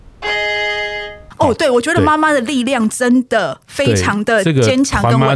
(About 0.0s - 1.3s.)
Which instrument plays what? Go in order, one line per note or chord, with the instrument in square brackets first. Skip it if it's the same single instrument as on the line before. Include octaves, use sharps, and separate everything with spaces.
[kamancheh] G#4 D#5